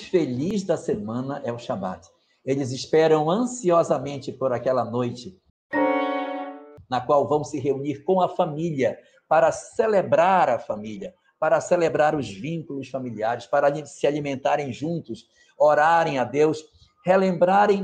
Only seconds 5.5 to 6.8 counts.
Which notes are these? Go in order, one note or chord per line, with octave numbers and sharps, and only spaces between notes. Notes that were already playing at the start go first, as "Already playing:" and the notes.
C#4 D4 F#4 A4 C5 A#5 A#6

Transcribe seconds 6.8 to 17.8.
na qual vão se reunir com a família para celebrar a família, para celebrar os vínculos familiares, para se alimentarem juntos, orarem a Deus, relembrarem